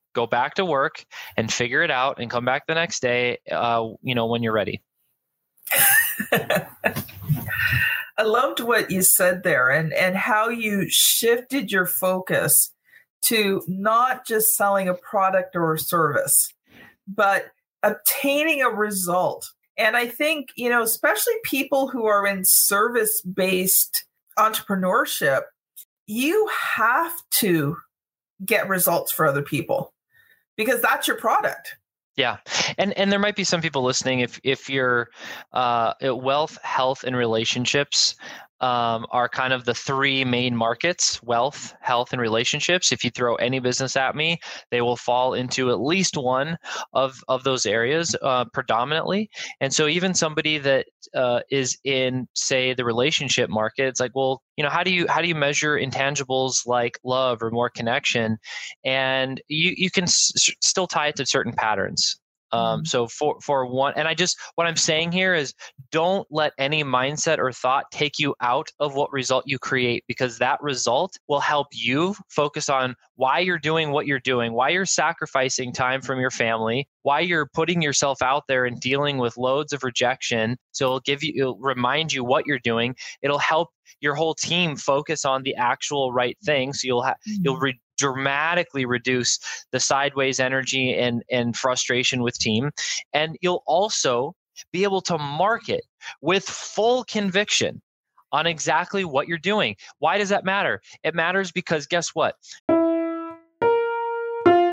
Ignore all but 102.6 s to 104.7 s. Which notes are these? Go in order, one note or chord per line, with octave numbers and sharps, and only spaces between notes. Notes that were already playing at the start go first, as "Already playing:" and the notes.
E4
A#4
F4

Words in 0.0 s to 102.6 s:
go back to work and figure it out and come back the next day uh, you know when you're ready. I loved what you said there and and how you shifted your focus to not just selling a product or a service but obtaining a result. And i think you know especially people who are in service based entrepreneurship you have to get results for other people because that's your product. Yeah, and and there might be some people listening. If if you're uh, wealth, health, and relationships um, are kind of the three main markets wealth, health, and relationships. If you throw any business at me, they will fall into at least one of, of those areas uh, predominantly. And so, even somebody that uh, is in, say, the relationship market, it's like, well, you know, how do you how do you measure intangibles like love or more connection? And you you can s- still tie it to certain patterns. Um, mm-hmm. so for for one, and I just what I'm saying here is don't let any mindset or thought take you out of what result you create because that result will help you focus on why you're doing what you're doing, why you're sacrificing time from your family, why you're putting yourself out there and dealing with loads of rejection. So it'll give you, it'll remind you what you're doing. It'll help your whole team focus on the actual right thing. So you'll have, you'll mm-hmm. re- dramatically reduce the sideways energy and, and frustration with team. And you'll also be able to market with full conviction on exactly what you're doing. Why does that matter? It matters because guess what?